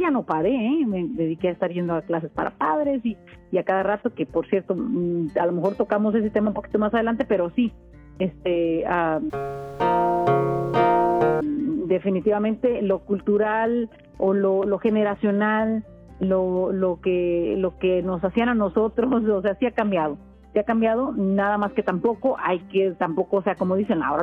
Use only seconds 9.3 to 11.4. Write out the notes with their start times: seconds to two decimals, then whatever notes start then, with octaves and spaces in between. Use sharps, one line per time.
9.33 C#3
9.80 F3 A#3 D#4
10.27 C#3
10.74 F3 A#3 D#4
11.21 D#3